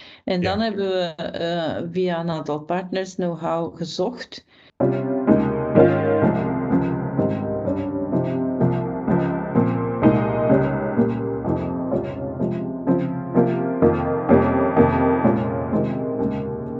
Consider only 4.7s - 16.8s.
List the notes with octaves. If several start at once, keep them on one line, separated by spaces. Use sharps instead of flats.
C3 G3 C#4 F4
D#2 C#3 G#3 D#4
G#2 D#3 G#3 C#4 F4
C2 C3 F3 G#3
C#2 C#3 F3
G#2 D#3 G3 C4 D#4
G2 G3 C#4
C3 F3 C4 D#4
C2 C3 F3 A#3
C#2 C#3 F3
A#2 F3 C4
C2 A#2 G#3 D#4
C#2 C#3 G3 C#4
A#2 G3 A#3
F2 C3 F3 C4 D#4
C#2 C#3 G3 C#4 F4
C3 F3 G#3
C#3 F3 C4 F4
C3 F3 A#3 F4
F2 D#3 A#3 F4
F2 C3 G3 A#3 C#4
F2 C3 D#3 A#3
A#2 G#3 C#4 F4
C3 D#3 G#3 C4
D#2 C#3 G#3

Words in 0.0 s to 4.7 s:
En ja. dan hebben we via een aantal partners know-how gezocht.